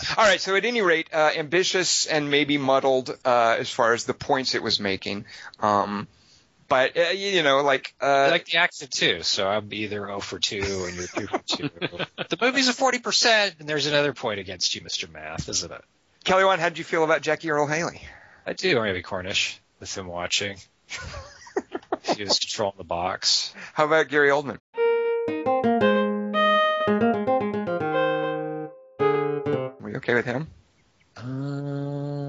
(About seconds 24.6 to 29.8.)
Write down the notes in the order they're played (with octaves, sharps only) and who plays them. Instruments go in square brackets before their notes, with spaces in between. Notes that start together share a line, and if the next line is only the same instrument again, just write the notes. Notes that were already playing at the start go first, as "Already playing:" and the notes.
[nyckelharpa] A#4
[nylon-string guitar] D#4
C4
A#3
[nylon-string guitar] G#3 [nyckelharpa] C5
[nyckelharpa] D#5
[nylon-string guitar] G#3
A#3
G#3
C4
G#3
G#3
F3
D#3
[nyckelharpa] C5
[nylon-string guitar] D3 [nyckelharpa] G#4
[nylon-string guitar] D3
C3